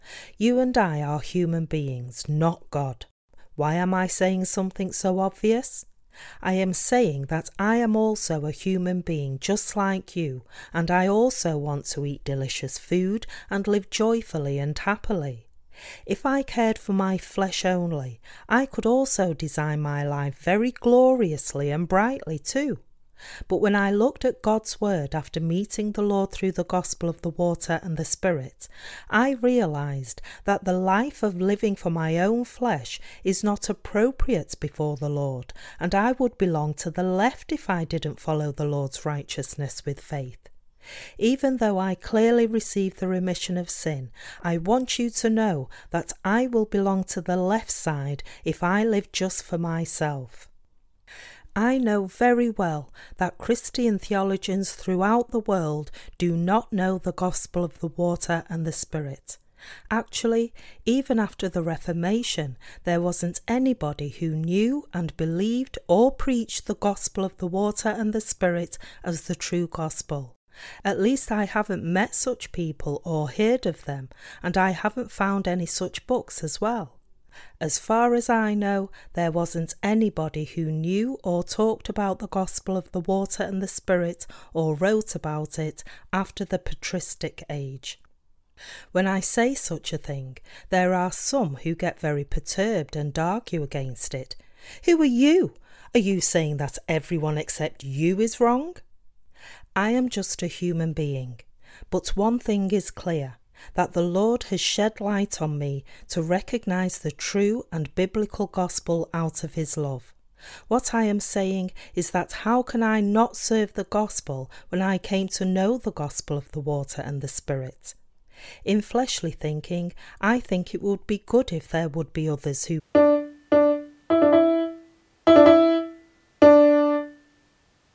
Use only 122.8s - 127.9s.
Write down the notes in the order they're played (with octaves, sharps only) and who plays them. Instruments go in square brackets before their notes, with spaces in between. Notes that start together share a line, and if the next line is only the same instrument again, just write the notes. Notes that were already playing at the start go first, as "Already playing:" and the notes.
[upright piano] D4
D4
E4
D4
E4
E4
D4
E4
D4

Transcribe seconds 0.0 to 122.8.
You and I are human beings, not God. Why am I saying something so obvious? I am saying that I am also a human being just like you, and I also want to eat delicious food and live joyfully and happily. If I cared for my flesh only, I could also design my life very gloriously and brightly too. But when I looked at God's Word after meeting the Lord through the gospel of the water and the Spirit, I realized that the life of living for my own flesh is not appropriate before the Lord, and I would belong to the left if I didn't follow the Lord's righteousness with faith. Even though I clearly received the remission of sin, I want you to know that I will belong to the left side if I live just for myself. I know very well that Christian theologians throughout the world do not know the gospel of the water and the Spirit. Actually, even after the Reformation, there wasn't anybody who knew and believed or preached the gospel of the water and the Spirit as the true gospel. At least I haven't met such people or heard of them, and I haven't found any such books as well. As far as I know, there wasn't anybody who knew or talked about the gospel of the water and the spirit or wrote about it after the patristic age. When I say such a thing, there are some who get very perturbed and argue against it. Who are you? Are you saying that everyone except you is wrong? I am just a human being, but one thing is clear that the Lord has shed light on me to recognize the true and biblical gospel out of his love. What I am saying is that how can I not serve the gospel when I came to know the gospel of the water and the spirit? In fleshly thinking, I think it would be good if there would be others who